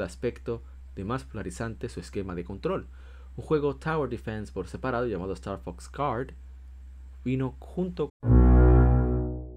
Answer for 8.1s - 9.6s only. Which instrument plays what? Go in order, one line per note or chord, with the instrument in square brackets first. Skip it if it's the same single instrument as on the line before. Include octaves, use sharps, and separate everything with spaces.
[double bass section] B1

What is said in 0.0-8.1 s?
aspecto de más polarizante su esquema de control. Un juego Tower Defense por separado llamado Star Fox Guard vino junto